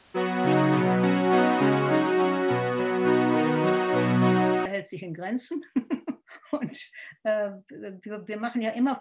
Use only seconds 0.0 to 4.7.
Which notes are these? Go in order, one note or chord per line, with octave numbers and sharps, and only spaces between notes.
F#3 B3 F#4
C#3 F#3 D#4 F#4
B2 F#3 B3
F#3 C#4 F#4
F#3 B3 D#4 F#4
C#3 G#3 C#4 F#4
F#3 D#4 F#4
F#3 C#4 F#4
B2 B3 F#4
F#3 B3 F#4
B2 B3 D#4 F#4
D#3 B3 D#4 F#4
F#3 D#4 F#4
B2 F#3 B3 F#4
F#3 D#4 F#4